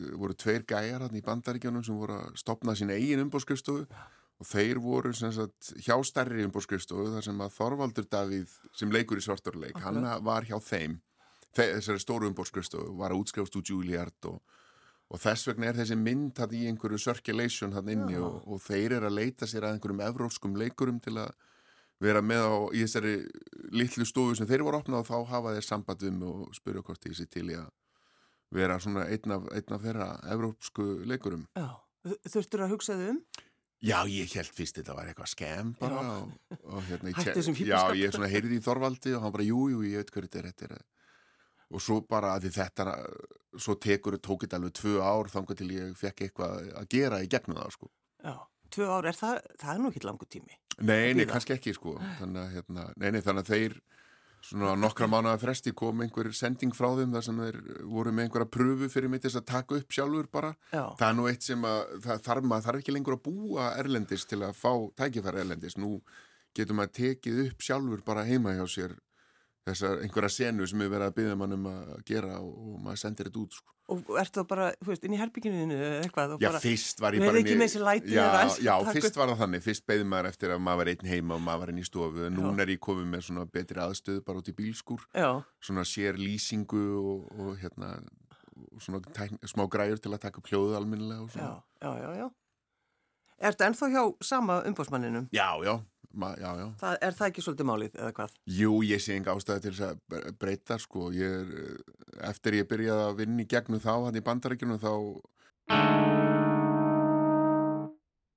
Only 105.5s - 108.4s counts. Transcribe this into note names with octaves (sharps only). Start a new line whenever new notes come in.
D3 G#3 A3 D#4